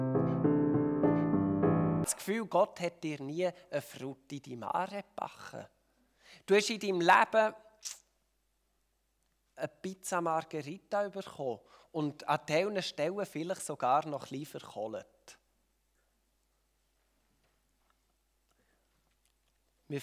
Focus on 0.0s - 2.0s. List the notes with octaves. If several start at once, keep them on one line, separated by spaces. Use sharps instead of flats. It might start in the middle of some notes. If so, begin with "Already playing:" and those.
Already playing: C3
A1
D3
D3
A1 D4
G2
A1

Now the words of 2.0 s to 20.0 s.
das Gefühl, Gott hat dir nie eine Frutti di Mare gebacken. Du hast in deinem Leben eine Pizza Margherita bekommen und an diesen Stellen vielleicht sogar noch ein bisschen verkohlt. Wir